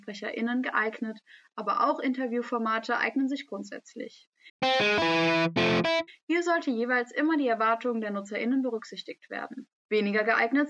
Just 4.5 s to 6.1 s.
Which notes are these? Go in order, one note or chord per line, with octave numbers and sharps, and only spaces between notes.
C4
G#3
E3 E4
F3 A3
E4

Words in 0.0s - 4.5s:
SprecherInnen geeignet, aber auch Interviewformate eignen sich grundsätzlich.